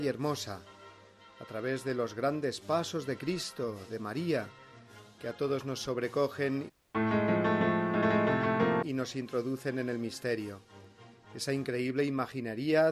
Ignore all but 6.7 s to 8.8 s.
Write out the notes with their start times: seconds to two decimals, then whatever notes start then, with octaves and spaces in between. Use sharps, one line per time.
6.95 A2 A3
7.11 G#3
7.28 F3 G#3
7.44 A3
7.61 F3 A3
7.94 A2 G#3
8.02 A3
8.10 G#3
8.27 C3 A3
8.43 A3
8.60 F3 A#3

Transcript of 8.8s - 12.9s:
y nos introducen en el misterio. Esa increíble imaginería